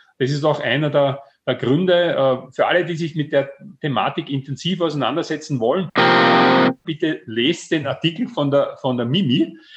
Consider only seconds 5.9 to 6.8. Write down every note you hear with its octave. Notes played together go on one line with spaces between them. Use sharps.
C3 F3 A#3 C4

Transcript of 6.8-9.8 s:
Bitte lest den Artikel von der, von der Mimi